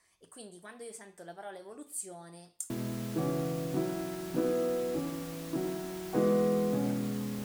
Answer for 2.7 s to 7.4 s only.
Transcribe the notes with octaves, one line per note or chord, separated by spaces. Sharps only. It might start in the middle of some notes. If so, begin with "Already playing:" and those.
Already playing: B2 G#3 E4
C#3 E3 C#4 F#4
F#3 E4
F#3 B3 E4
E3 C#4 E4
F#3 E4
E3 G#3 B3 F#4
B2 G#3 C#4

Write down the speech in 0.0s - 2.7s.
E quindi quando io sento la parola evoluzione